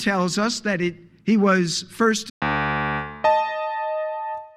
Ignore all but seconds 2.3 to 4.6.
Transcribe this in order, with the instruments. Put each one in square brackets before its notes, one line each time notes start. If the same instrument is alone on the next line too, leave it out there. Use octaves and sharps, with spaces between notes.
[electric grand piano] D2
D#5 A5